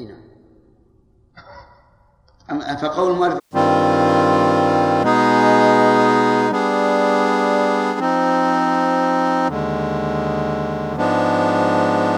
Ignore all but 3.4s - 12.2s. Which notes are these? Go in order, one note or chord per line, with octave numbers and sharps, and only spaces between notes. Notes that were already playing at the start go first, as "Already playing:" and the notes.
G2 D#3 G3 C4 F4
B2 G#3 B3 D#4 G#4
G3 B3 D4 G#4
F3 C4 D#4
D#2 D3 G#3
G#2 F3 G#3 B3 D4